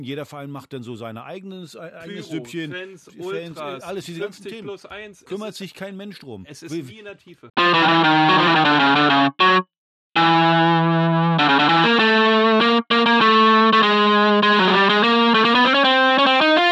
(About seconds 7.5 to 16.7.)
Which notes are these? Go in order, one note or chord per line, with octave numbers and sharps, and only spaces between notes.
F3
E3
D#3
E3
D#3
F#3
F3
E3
D#3
D3
C#3
D3
C#3
F#3
E3
D3
C#3
D3
E3
A#3
A3
A#3
A#3
A#3
A3
A3
G#3
G#3
F#3
G#3
G3
G#3
A#3
A3
A#3
B3
C4
C#4
C4
C#4
C4
D#4
F4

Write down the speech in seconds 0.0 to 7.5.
Jeder Verein macht dann so sein eigenes, äh, eigenes Pyro, Süppchen. Fans, Fans, Ultras, äh, alles diese ganzen 50 Themen. plus 1. Kümmert sich kein Mensch drum. Es ist wie in der Tiefe.